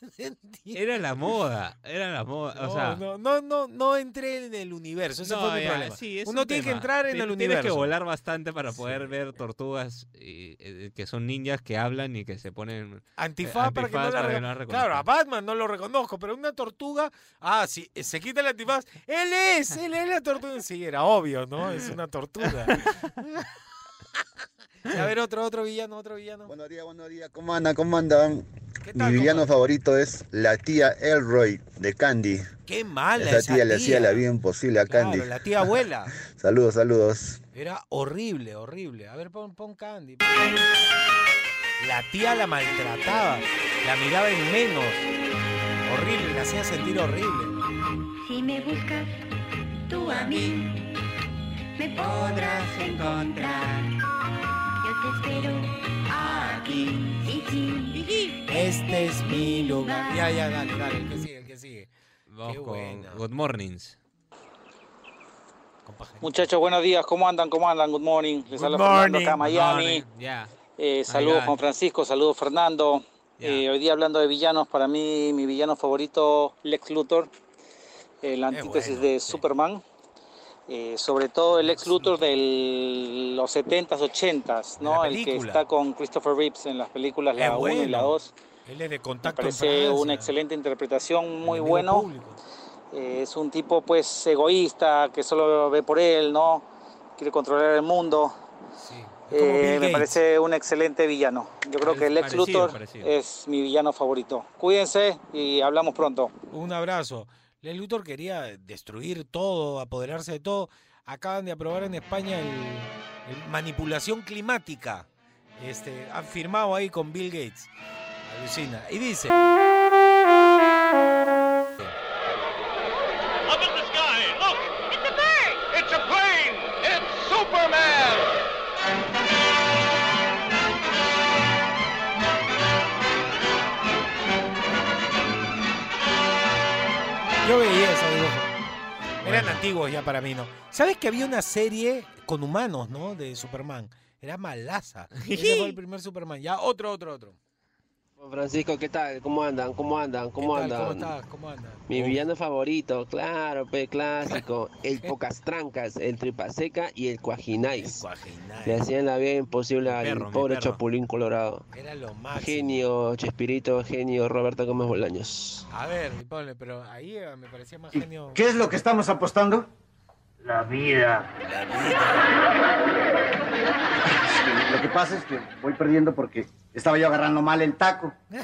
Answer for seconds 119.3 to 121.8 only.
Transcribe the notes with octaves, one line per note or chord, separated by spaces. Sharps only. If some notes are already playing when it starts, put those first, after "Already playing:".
Already playing: F4
G4
G4
F4
E4
C#4
C#4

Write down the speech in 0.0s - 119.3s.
Era la moda, era la moda. No, o sea, no, no, no, no entré en el universo. Ese no, fue mi ya, problema. sí, es Uno un tiene que entrar en el Tienes universo. que volar bastante para poder ver tortugas eh, eh, que son ninjas que hablan y que se ponen Antifaz eh, para que no antifaz la, para que no la Claro, a reconozcan. Batman no lo reconozco, pero una tortuga. Ah, sí, se quita el antifaz. Él es, él es la tortuga. Sí, era obvio, ¿no? Es una tortuga. a ver, otro, otro villano, otro villano. Buenos días, buenos días. ¿Cómo andan? ¿Cómo andan? ¿Qué Mi villano favorito es la tía Elroy de Candy. Qué mala Esa esa tía le hacía la vida imposible a Claro, Candy. la tía abuela. Saludos, saludos. Era horrible, horrible. A ver, pon, pon Candy. La tía la maltrataba, la miraba en menos. Horrible, la hacía sentir horrible. Si me buscas tú a mí, me podrás encontrar. Yo te espero aquí. Este es mi lugar. Ya, ya, dale, dale, el que sigue, el que sigue. Vamos Qué con buena. Good Mornings. Muchachos, buenos días, ¿cómo andan? ¿Cómo andan? Good morning. Les Good habla Fernando morning. acá, Miami. Eh, saludos. Juan Francisco, saludos Fernando. Eh, hoy día hablando de villanos, para mí mi villano favorito, Lex Luthor, el antítesis de Superman. Eh, sobre todo el Lex Luthor de los 70s, 80s, ¿no? El que está con Christopher Reeves en las películas La 1 y la bueno. 2. Él es de Me contacto en parece una excelente interpretación, muy bueno. Eh, es un tipo pues egoísta, que solo ve por él, ¿no? Quiere controlar el mundo. Eh, me parece un excelente villano. Yo creo Es que Lex parecido, Luthor parecido. es mi villano favorito. Cuídense y hablamos pronto. Un abrazo. Lex Luthor quería destruir todo, apoderarse de todo. Acaban de aprobar en España el, el manipulación climática. Este, han firmado ahí con Bill Gates. Alucina. Y dice.